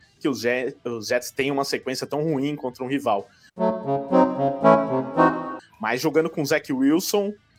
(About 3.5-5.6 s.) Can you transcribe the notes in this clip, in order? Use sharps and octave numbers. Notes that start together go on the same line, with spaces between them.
F#3 A3
C#3
F#3 C4 D#4
C#3
E3 A3 C#4 E4
C3
E3 C4 D#4 F#4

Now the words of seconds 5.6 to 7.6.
Mas jogando com o Zach Wilson,